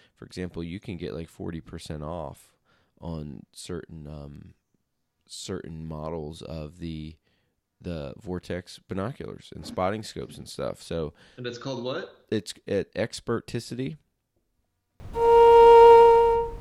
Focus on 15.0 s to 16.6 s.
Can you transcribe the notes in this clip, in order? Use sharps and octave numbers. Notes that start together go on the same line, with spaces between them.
A#4